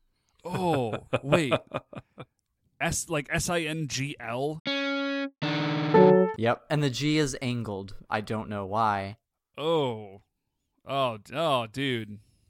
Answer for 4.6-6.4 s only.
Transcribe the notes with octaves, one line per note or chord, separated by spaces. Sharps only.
C#4
D#3 D4
F#3 A4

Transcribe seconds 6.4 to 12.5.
Yep, and the G is angled. I don't know why. Oh. Oh, oh, dude.